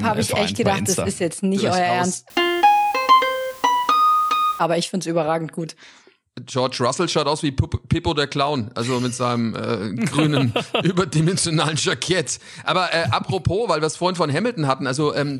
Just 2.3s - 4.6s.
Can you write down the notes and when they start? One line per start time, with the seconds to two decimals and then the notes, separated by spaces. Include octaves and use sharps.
2.37 F4
2.63 G#5
2.94 C5
3.09 C6
3.22 C5
3.64 B5
3.89 D#6
4.31 D#6